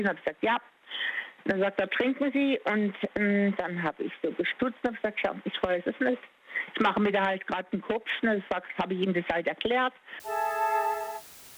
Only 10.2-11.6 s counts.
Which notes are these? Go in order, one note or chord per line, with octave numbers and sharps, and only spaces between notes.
G#4 A4 E5 A5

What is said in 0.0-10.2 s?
Und habe ich gesagt, ja. Dann sagt er, trinken Sie? Und ähm, dann habe ich so gestutzt und habe gesagt, ja, ich weiß es nicht. Ich mache mir da halt gerade einen Kopf. Ne? Das habe ich ihm das halt erklärt,